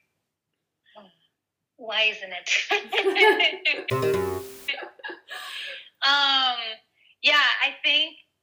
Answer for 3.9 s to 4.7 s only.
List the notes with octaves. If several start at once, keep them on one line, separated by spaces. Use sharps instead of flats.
C3
D#3
F#2